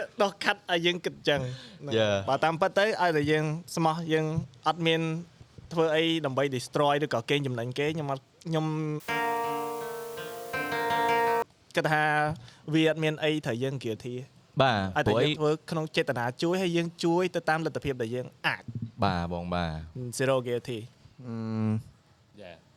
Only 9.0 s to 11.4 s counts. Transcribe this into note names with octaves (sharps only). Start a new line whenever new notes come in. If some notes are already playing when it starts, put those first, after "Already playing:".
D3 A#3
D3
A3
F3
D3 C4
A#3
D3 A#3
A#3
A3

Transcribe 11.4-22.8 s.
គិតថា វាអត់មានអីត្រូវយើង guilty បាទឲ្យព្រោះតែអីយើងធ្វើក្នុងចេតនាជួយហើយយើងជួយទៅតាមលទ្ធភាពដែលយើងអាចបាទបងបាទ zero guilty យ៉ា